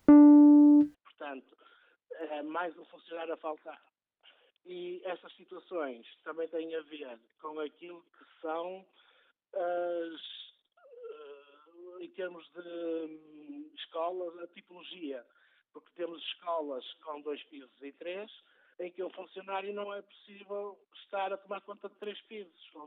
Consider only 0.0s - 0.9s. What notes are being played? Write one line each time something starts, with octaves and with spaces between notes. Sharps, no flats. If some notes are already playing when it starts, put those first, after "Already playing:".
D4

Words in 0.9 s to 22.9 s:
Portanto, é mais um funcionário a faltar. E essas situações também têm a ver com aquilo que são as em termos de hum, escolas, a tipologia, porque temos escolas com dois pisos e três, em que um funcionário não é possível estar a tomar conta de três pisos, ou